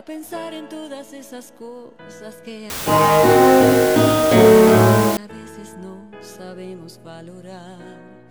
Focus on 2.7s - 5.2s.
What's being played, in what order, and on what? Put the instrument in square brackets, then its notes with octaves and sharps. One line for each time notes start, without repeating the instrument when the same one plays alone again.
[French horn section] D#3 [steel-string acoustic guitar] G#3
[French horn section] C4 [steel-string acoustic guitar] F#4
[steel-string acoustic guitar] D#3
D#4
[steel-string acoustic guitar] F#3 [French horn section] A3
[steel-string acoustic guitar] A2 [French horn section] G#3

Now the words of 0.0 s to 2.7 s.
pensar en todas esas cosas que